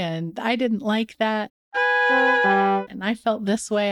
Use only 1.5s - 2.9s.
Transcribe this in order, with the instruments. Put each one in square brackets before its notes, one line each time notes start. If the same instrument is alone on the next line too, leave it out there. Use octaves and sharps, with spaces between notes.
[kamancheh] B4 [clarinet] G#5
[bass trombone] C4
G3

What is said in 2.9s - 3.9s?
And I felt this way.